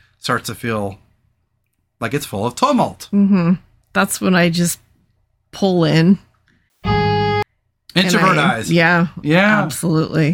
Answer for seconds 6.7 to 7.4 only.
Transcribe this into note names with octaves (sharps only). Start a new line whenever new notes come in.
G#1 G#2 G3 G#4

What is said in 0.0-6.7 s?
starts to feel like it's full of tumult. That's when I just pull in.